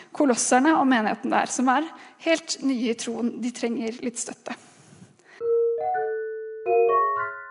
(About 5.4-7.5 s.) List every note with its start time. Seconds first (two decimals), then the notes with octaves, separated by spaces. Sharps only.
5.41 A#4
5.78 D#5 F#5
5.94 A4 F#6 A6
6.66 F#4 A#4 F5 D#7
6.87 G#4 C#5 E5 C#6 A#6
7.16 C6 F6 F#6 A6 B6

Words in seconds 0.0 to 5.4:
kolosserne og menigheten der, som er helt nye i troen, de trenger litt støtte.